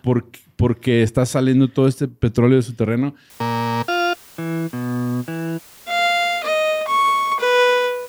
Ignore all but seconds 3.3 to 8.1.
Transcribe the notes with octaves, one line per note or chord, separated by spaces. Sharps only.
A#2
F4
E3
B2
E3
F5
D#5
C#6
B4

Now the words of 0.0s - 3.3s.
porque, porque está saliendo todo este petróleo de su terreno